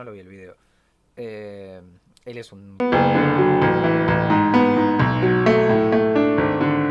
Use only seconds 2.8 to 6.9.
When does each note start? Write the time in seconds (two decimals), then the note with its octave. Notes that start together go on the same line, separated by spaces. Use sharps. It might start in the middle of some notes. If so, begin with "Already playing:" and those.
Already playing: B3
2.92 F#1
3.15 D3
3.38 F#3
3.62 A1
3.84 E3
4.08 A1
4.30 G#2
4.54 B3
4.76 G#2
4.99 B1
5.22 F#3
5.46 A3
5.69 A2
5.92 A3
6.16 D4
6.38 G#1
6.61 D3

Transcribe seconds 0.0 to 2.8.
lo vi el video. Eh, él es un